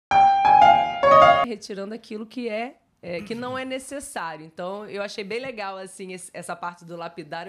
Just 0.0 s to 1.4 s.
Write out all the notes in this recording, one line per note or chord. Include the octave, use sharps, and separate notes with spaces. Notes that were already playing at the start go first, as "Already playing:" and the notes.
G5
G#5
F5
C#5
D#5
F5